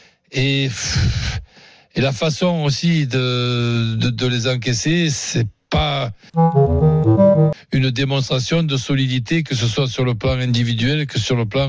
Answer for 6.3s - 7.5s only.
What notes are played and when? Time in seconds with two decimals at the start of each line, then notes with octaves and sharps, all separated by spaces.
6.37 E3
6.55 C#3
6.67 E2
6.81 D#3
7.05 A2
7.18 G3
7.36 D#3